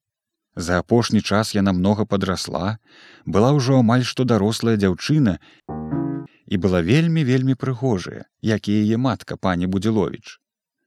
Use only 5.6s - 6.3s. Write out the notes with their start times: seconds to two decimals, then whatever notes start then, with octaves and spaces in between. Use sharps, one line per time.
5.69 D#2
5.91 C#3 E3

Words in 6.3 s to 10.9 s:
і была вельмі вельмі прыгожая, як і яе матка пані Будзіловіч.